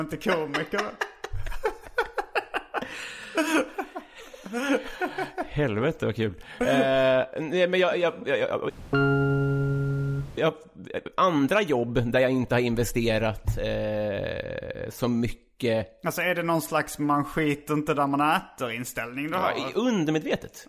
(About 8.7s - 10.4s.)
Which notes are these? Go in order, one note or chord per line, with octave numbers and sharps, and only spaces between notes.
C#3 F6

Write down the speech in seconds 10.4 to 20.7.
jag, andra jobb där jag inte har investerat eh, så mycket, Alltså är det någon slags man skiter inte där man äter inställning du ja, har? i- undermedvetet.